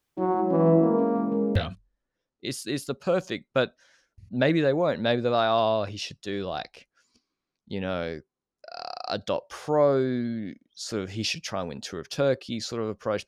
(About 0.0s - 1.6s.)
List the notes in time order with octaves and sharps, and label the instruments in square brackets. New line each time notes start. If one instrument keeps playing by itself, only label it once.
[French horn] F#3 [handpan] E4
[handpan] G#3
[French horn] E3 [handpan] C#4
[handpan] C#4
[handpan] G#3 [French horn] A#3
[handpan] C#4
G#3
G#3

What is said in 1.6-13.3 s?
Yeah. It's it's the perfect, but maybe they won't. Maybe they're like, oh, he should do like, you know, a dot pro sort of. He should try and win Tour of Turkey sort of approach.